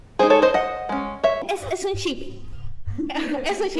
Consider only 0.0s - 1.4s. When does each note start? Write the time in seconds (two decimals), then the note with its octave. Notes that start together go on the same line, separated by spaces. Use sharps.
0.19 G#3 D#4 G#4 C5
0.30 A4 C#5
0.42 C5 D#5
0.54 D#5 F#5
0.89 G#3 C#4
1.24 C#5 E5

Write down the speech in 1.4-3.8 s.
es- es un ship. Es un ship.